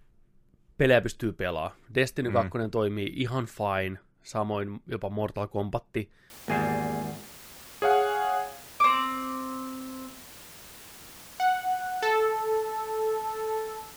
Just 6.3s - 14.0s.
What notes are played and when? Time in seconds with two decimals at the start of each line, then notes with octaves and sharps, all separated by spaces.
6.48 G#1 E2 G3 A#3 G#5 C7
7.82 G#4 C#5 F5 F#5 G#5
8.80 C4 D6
11.40 F#5
12.02 A4